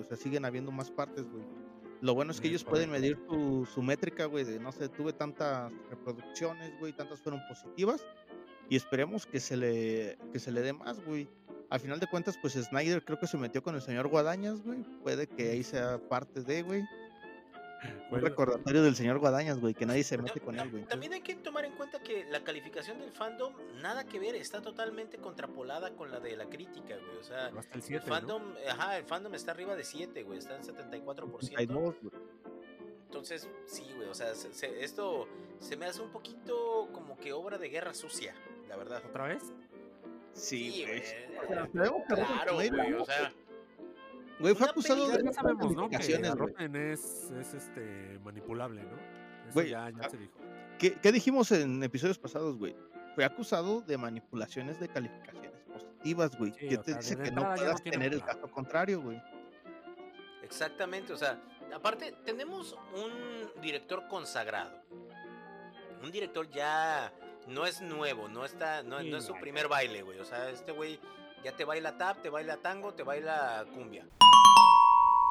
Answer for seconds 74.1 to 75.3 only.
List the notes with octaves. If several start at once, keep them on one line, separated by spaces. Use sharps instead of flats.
B5
C#6
C#6
A#5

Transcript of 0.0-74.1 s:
O sea, siguen habiendo más partes, güey. Lo bueno es que ellos pueden medir su, su métrica, güey, de no sé, tuve tantas reproducciones, güey, tantas fueron positivas. Y esperemos que se le, que se le dé más, güey. Al final de cuentas, pues Snyder creo que se metió con el señor Guadañas, güey. Puede que ahí sea parte de, güey. Un Güey, recordatorio del señor Guadañas, güey, que nadie se mete con él, güey. También hay que tomar en cuenta que la calificación del fandom, nada que ver, está totalmente contrapolada con la de la crítica, güey. O sea, hasta el el 7, fandom, ajá, el fandom está arriba de 7, güey, está en 74%. Hay dos, güey. Entonces, sí, güey, o sea, se- se- esto se me hace un poquito como que obra de guerra sucia, la verdad. ¿Otra vez? Sí, güey. Sabemos que Claro, güey, o sea, Güey, fue acusado de ya sabemos, ¿no? Que. Rotten es, es este, manipulable, ¿no? Eso Güey, ya, ya ah, se dijo. ¿Qué, qué dijimos en episodios pasados, güey? Fue acusado de manipulaciones de calificaciones positivas, güey. Sí, que te sea, dice que no puedas tener el caso contrario, güey. Exactamente, o sea, aparte tenemos un director consagrado. Un director ya no es nuevo, no está no, Sí, no es su primer baile, güey. O sea, este güey ya te baila tap, te baila tango, te baila cumbia.